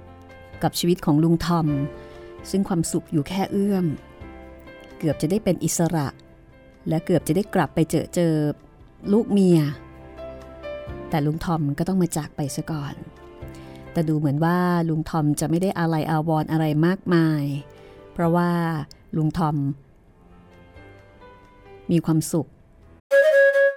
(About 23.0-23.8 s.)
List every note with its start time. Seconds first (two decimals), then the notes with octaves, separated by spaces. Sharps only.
23.11 C#5
23.23 D#5
23.32 C#5
23.53 C#5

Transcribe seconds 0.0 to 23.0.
กับชีวิตของลุงทอมซึ่งความสุขอยู่แค่เอื้อมกือบจะได้เป็นอิสระและเกือบจะได้กลับไปเจอเจอลูกเมียแต่ลุงทอมก็ต้องมาจากไปซะก่อนแต่ดูเหมือนว่าลุงทอมจะไม่ได้อาลัยอาวรณ์อะไรมากมายเพราะว่าลุงทอมมีความสุข